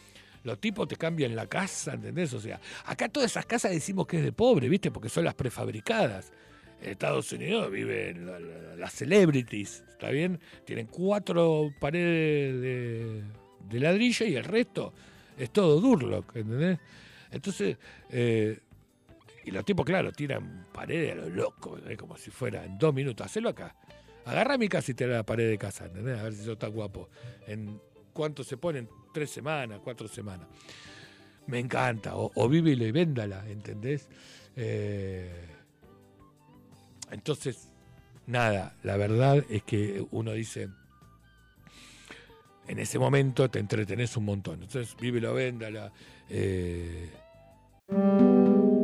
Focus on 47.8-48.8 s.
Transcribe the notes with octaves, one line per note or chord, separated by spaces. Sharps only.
G3 G#3
B3
G#3